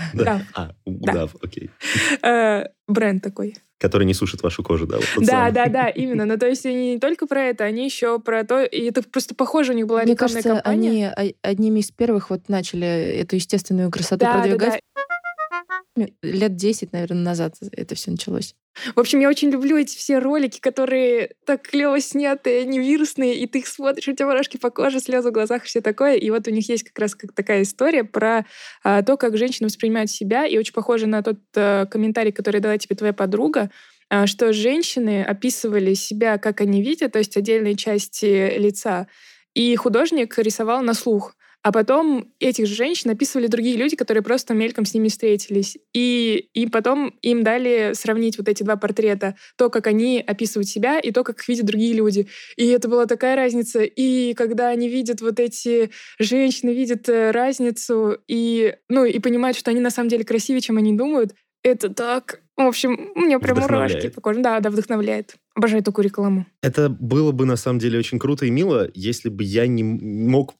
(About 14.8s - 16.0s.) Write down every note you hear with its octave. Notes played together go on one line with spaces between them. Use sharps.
C#5
F5
F5
D#5
F4
F#4